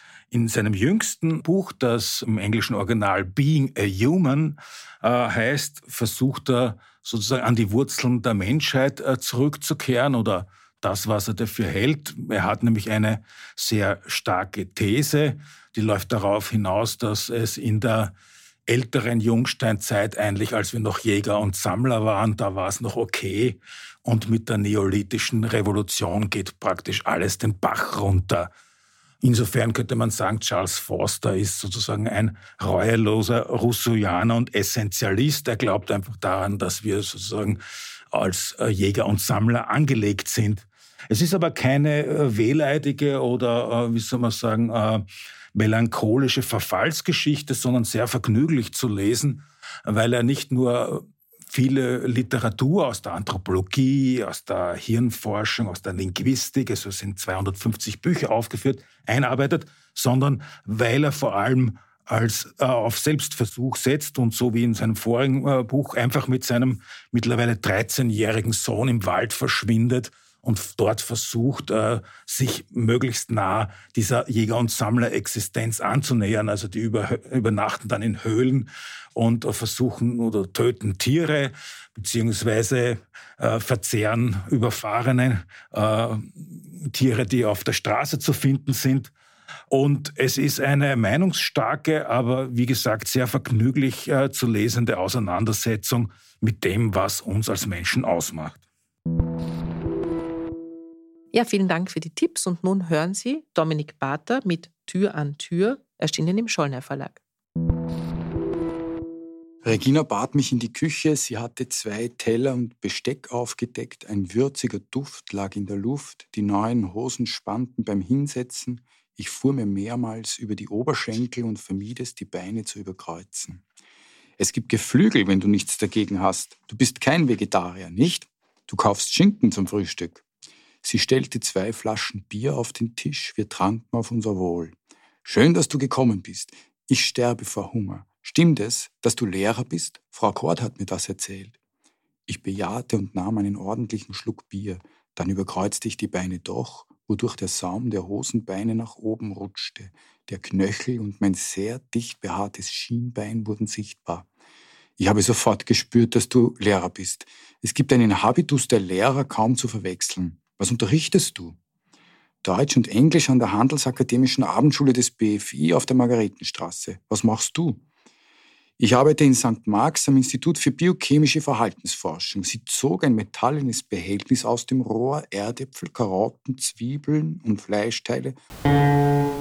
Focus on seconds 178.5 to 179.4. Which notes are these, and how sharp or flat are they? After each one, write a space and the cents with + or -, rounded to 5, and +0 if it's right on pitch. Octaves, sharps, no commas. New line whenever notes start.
D3 -45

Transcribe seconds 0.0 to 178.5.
In seinem jüngsten Buch, das im englischen Original Being a Human äh, heißt, versucht er sozusagen an die Wurzeln der Menschheit zurückzukehren oder das, was er dafür hält. Er hat nämlich eine sehr starke These, die läuft darauf hinaus, dass es in der älteren Jungsteinzeit eigentlich, als wir noch Jäger und Sammler waren, da war es noch okay. Und mit der neolithischen Revolution geht praktisch alles den Bach runter. Insofern könnte man sagen, Charles Foster ist sozusagen ein reueloser Rousseauianer und Essentialist. Er glaubt einfach daran, dass wir sozusagen als äh, Jäger und Sammler angelegt sind. Es ist aber keine äh, wehleidige oder, äh, wie soll man sagen, melancholische Verfallsgeschichte, sondern sehr vergnüglich zu lesen, weil er nicht nur viele Literatur aus der Anthropologie, aus der Hirnforschung, aus der Linguistik, also es sind 250 Bücher aufgeführt, einarbeitet, sondern weil er vor allem als äh, auf Selbstversuch setzt und so wie in seinem vorigen äh, Buch einfach mit seinem mittlerweile 13-jährigen Sohn im Wald verschwindet und dort versucht, äh, sich möglichst nah dieser Jäger- und Sammler-Existenz anzunähern. Also die übernachten dann in Höhlen und versuchen oder töten Tiere beziehungsweise äh, verzehren überfahrene äh, Tiere, die auf der Straße zu finden sind. Und es ist eine meinungsstarke, aber wie gesagt sehr vergnüglich zu lesende Auseinandersetzung mit dem, was uns als Menschen ausmacht. Ja, vielen Dank für die Tipps und nun hören Sie Dominik Bater mit Tür an Tür, erschienen im Schollner Verlag. Regina bat mich in die Küche, sie hatte zwei Teller und Besteck aufgedeckt, ein würziger Duft lag in der Luft, die neuen Hosen spannten beim Hinsetzen, ich fuhr mir mehrmals über die Oberschenkel und vermied es, die Beine zu überkreuzen. Es gibt Geflügel, wenn du nichts dagegen hast. Du bist kein Vegetarier, nicht? Du kaufst Schinken zum Frühstück. Sie stellte zwei Flaschen Bier auf den Tisch, wir tranken auf unser Wohl. Schön, dass du gekommen bist. Ich sterbe vor Hunger. Stimmt es, dass du Lehrer bist? Frau Kort hat mir das erzählt. Ich bejahte und nahm einen ordentlichen Schluck Bier. Dann überkreuzte ich die Beine doch, wodurch der Saum der Hosenbeine nach oben rutschte. Der Knöchel und mein sehr dicht behaartes Schienbein wurden sichtbar. Ich habe sofort gespürt, dass du Lehrer bist. Es gibt einen Habitus der Lehrer kaum zu verwechseln. Was unterrichtest du? Deutsch und Englisch an der Handelsakademischen Abendschule des BFI auf der Margaretenstraße. Was machst du? Ich arbeite in St. Marx am Institut für biochemische Verhaltensforschung. Sie zog ein metallenes Behältnis aus dem Rohr, Erdäpfel, Karotten, Zwiebeln und Fleischteile